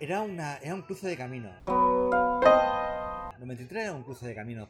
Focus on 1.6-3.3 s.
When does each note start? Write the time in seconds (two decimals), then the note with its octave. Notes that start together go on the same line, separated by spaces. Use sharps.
1.67 F#3 B3
2.12 F5
2.42 C5 D#5 G5 A5 C6